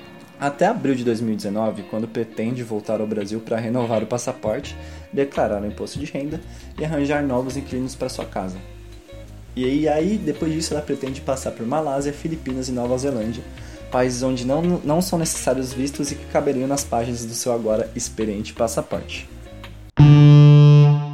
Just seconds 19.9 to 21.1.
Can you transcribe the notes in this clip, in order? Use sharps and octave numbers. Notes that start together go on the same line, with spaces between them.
D3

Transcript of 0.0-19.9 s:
Até abril de 2019, quando pretende voltar ao Brasil para renovar o passaporte, declarar o imposto de renda e arranjar novos inquilinos para sua casa. E aí, depois disso, ela pretende passar por Malásia, Filipinas e Nova Zelândia, países onde não, não são necessários vistos e que caberiam nas páginas do seu agora experiente passaporte.